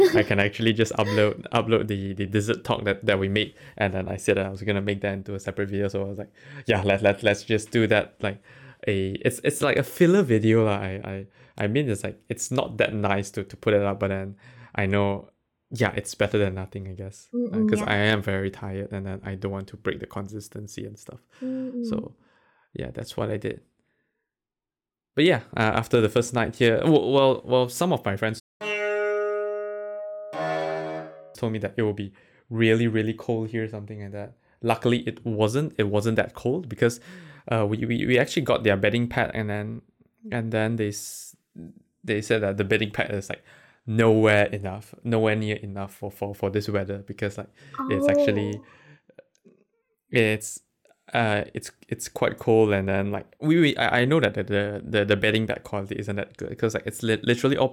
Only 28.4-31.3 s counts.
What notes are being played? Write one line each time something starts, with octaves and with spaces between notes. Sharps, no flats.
G#3
D#2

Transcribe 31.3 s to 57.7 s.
told me that it will be really, really cold here, something like that. Luckily, it wasn't. It wasn't that cold because uh, we, we, we actually got their bedding pad and then and then they they said that the bedding pad is like nowhere enough, nowhere near enough for for, for this weather because like it's actually Oh. it's uh it's it's quite cold and then like we, we I, I know that the, the the the bedding bag quality isn't that good because like it's li- literally all